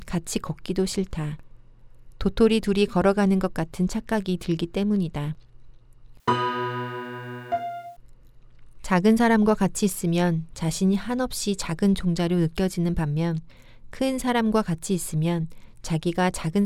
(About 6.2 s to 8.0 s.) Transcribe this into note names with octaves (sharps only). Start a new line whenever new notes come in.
B2 B5 D#6
F5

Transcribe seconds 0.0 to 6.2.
같이 걷기도 싫다. 도토리 둘이 걸어가는 것 같은 착각이 들기 때문이다.